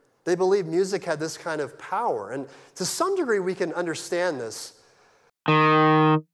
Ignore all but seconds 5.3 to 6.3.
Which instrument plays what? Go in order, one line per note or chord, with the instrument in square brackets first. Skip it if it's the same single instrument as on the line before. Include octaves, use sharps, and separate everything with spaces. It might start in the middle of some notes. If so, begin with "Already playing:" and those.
[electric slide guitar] D#3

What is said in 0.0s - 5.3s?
They believed music had this kind of power. And to some degree, we can understand this.